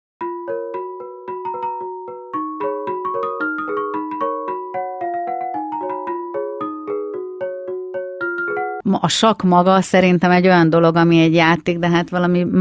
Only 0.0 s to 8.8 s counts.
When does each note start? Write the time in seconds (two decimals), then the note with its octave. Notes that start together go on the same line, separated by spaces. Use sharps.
0.21 F4 B5
0.48 A#4 C#5
0.74 F#4 B5
1.00 B4
1.28 F#4 B5
1.45 A#5
1.54 B4
1.63 A#5
1.81 F#4
2.08 B4
2.33 D#4 C#6
2.60 G#4 C#5 B5
2.87 F#4 B5
3.05 C#6
3.14 A#4 C#5
3.23 D#6
3.40 D#4 F6
3.58 D#6
3.68 G#4 B4
3.77 C#6
3.94 D#4 B5
4.11 B5
4.21 A#4 C#5 C#6
4.48 F#4 B5
4.74 C#5 F#5
5.01 F4 F5
5.14 F5
5.27 B4 F#5
5.41 F#5
5.54 D#4 G#5
5.72 A#5
5.81 F#4 C#5
5.89 B5
6.07 F4 B5
6.34 G#4 C#5
6.61 D#4 D#6
6.88 G#4 B4
7.14 F#4
7.41 C#5
7.68 F#4
7.94 C#5
8.21 F4 F6
8.38 F6
8.48 G#4 B4
8.57 F#5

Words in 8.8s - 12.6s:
a sak maga szerintem egy olyan dolog, ami egy játék, de hát valami